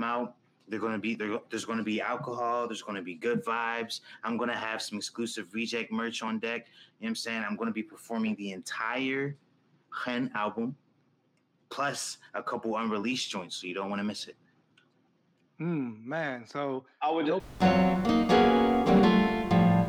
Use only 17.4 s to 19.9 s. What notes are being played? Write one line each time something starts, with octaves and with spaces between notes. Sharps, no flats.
E2 F#3 C4 F4 C#5
A#3 D#4
A#3 B3 C#4 F#4 G#4 A#4
D3 F#3 G3 A#3 C4 C#4
A3 F4
A2 F3 G3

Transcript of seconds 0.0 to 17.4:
out. They're going to be there, there's going to be alcohol, there's going to be good vibes. I'm going to have some exclusive reject merch on deck. You know what I'm saying? I'm going to be performing the entire Hen album plus a couple unreleased joints, so you don't want to miss it. Hmm, man. So I would No